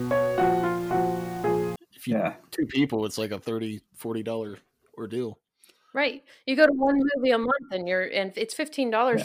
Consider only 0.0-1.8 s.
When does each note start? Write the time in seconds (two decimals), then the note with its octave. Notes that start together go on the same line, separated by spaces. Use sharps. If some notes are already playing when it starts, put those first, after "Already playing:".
Already playing: B2
0.11 C#5
0.38 A#2 F3 F#4
0.63 F4
0.90 A#2 F3 F#4
1.44 A#2 F3 G#4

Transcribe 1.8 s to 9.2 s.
if you Yeah, two people, it's like a 30 40 dollar ordeal. Right. You go to one movie a month and you're, and it's $15 Yeah.